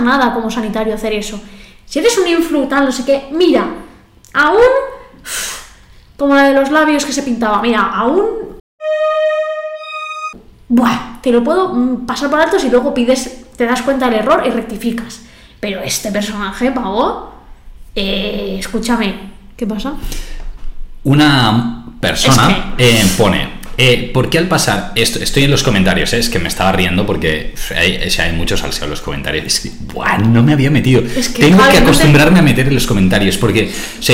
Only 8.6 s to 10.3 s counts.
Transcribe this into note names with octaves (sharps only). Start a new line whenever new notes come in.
D#5
D#6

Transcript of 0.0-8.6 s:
nada como sanitario hacer eso. Si eres un influ, tal, no sé qué, mira, aún, como la de los labios que se pintaba, mira, aún,